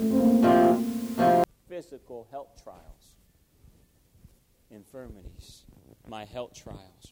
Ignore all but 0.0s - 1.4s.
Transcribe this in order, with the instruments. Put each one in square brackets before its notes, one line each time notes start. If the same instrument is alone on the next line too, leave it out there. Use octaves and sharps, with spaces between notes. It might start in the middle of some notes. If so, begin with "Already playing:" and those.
Already playing: [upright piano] A3
C4
A#3
[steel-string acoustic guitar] D2 C3 F3 C4 F4
D2 C3 F3 C4 F4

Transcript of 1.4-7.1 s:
physical health trials infirmities, my health trials.